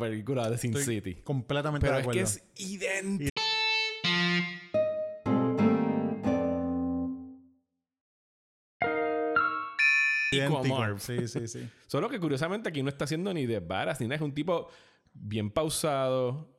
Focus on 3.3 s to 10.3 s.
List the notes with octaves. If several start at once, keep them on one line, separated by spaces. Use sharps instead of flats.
A4
F3
D#5
B2 G3 G#3 C4 F4 A4
G#2 D#3 G3 A3 A#3 C4
F2 B3 C4 G4 D5
D#4 A#4 F5
C#6 E6 F6
A6 D7 D#7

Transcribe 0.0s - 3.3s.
película de Sin Estoy City. completamente Pero de es acuerdo. que es idéntico,